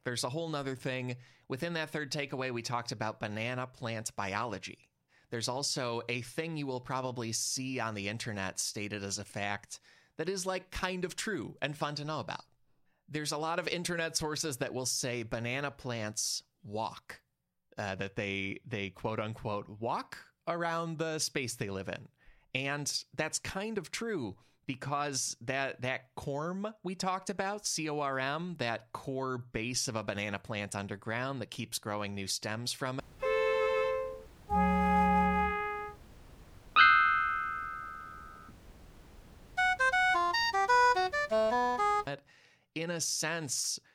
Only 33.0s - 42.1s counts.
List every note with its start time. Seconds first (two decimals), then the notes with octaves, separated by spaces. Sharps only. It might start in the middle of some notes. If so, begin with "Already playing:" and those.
33.23 A4 C5
34.50 D2 F#3 G#4 G#5
36.76 D#6 E6 F#6 G6 C7
39.58 F#5
39.80 C5
39.93 F#5
40.14 F4
40.34 A#5
40.54 G4
40.69 B4
40.95 F#4
41.13 D5
41.31 A3
41.51 B3
41.78 G#4